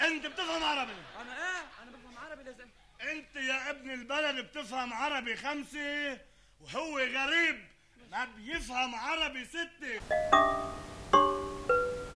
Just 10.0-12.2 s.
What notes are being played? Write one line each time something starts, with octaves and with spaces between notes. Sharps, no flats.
D#5 F5
C#4 D4 G4 E5 D6 D#6
D4 G4 C#5 C6 D6
B4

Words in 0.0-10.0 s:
انت بتفهم عربي. أنا إيه؟ أنا بفهم عربي لازم. انت يا ابن البلد بتفهم عربي خمسة وهو غريب. ما بيفهم عربي ستة.